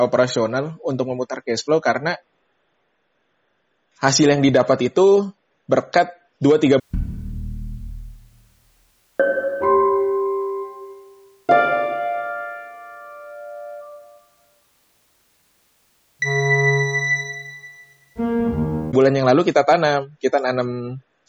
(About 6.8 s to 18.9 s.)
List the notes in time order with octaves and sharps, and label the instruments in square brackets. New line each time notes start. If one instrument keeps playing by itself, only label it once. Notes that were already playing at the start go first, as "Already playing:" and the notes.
[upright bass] D#1
[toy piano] C#5
[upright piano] G4 B5 C6
[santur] D5 F5
[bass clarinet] C#3 [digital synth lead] B6
[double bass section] A#3
D#2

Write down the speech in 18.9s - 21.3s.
bulan yang lalu kita tanam. Kita nanam